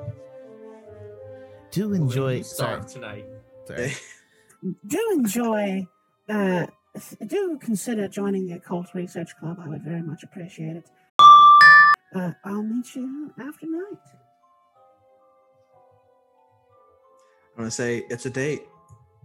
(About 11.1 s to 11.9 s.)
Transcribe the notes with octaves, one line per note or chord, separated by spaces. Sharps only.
D6
A6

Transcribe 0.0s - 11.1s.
Do enjoy. You Sorry, tonight. sorry. Do enjoy. Uh, do consider joining the Occult Research Club. I would very much appreciate it.